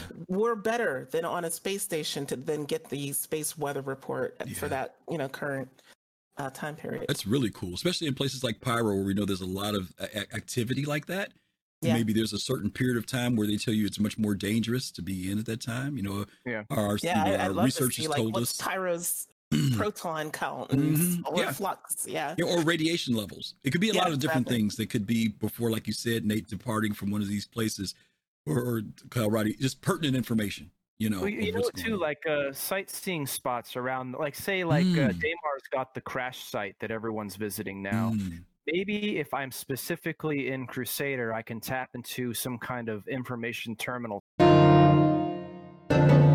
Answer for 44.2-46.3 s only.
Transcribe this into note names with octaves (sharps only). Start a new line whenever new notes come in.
F#2 D3 F3 D#4 F4
F2 D3 F3 C4 D4
B3 C#4